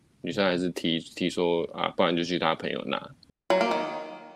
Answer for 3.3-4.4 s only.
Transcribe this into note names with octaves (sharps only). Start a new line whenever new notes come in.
F#3
A#3
D#3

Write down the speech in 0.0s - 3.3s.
女生还是提提说啊，不然就去他朋友那，